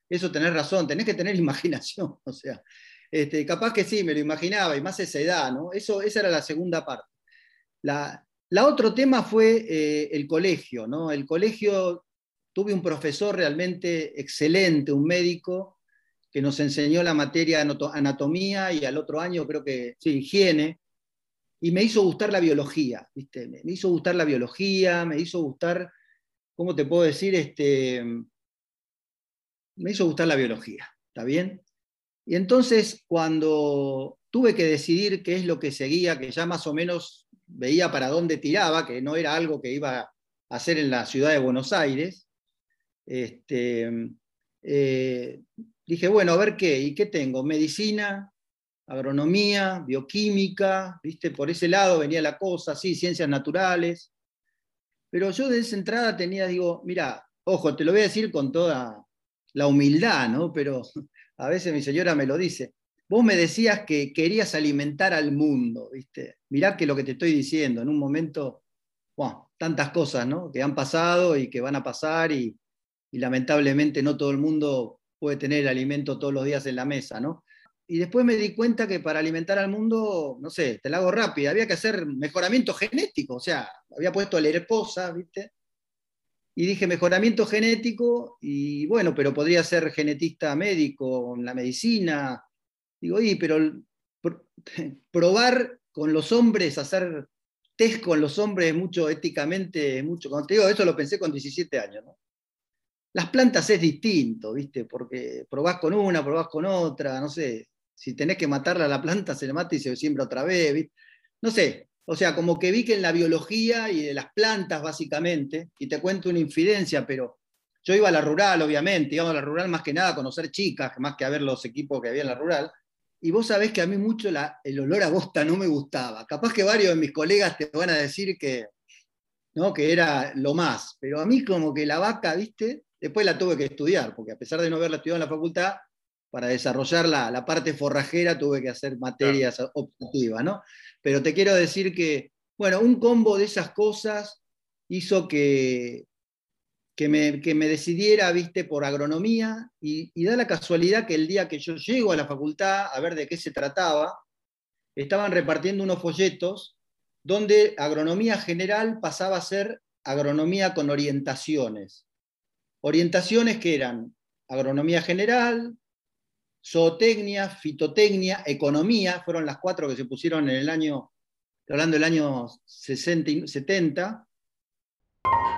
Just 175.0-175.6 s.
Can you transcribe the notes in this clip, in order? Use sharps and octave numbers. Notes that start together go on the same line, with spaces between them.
C6
A#5